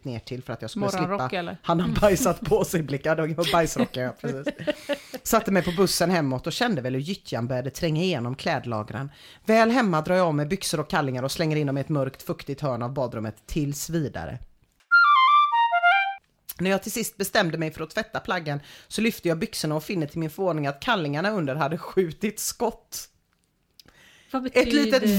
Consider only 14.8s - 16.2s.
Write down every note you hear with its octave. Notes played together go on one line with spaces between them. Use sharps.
F6
D6
C6
D6
A#5
F5
F5
G5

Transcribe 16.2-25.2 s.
När jag till sist bestämde mig för att tvätta plaggen så lyfte jag byxorna och finner till min förvåning att kallingarna under hade skjutit skott. Ett litet